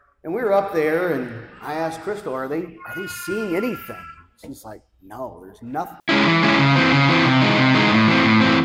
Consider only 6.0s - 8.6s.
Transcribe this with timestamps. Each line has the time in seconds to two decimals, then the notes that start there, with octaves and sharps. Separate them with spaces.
6.09 G#3 C#4 E4
6.26 E3
6.42 G#3 C#4 E4
6.59 C#3
6.75 E3 C4
6.92 C#3
7.09 E3 C4
7.25 C3
7.41 E3 G#3 D#4
7.58 C3
7.74 E3 G#3 D#4
7.91 A2
8.07 E3 C4
8.24 A2
8.41 E3 C4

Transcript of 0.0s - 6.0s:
And we were up there, and I asked Crystal, "Are they are they seeing anything?" She's like, "No, there's nothing.